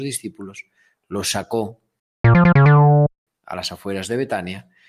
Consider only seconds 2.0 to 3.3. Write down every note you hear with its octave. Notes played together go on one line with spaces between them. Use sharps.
A#2
F3
F3
C#3
D3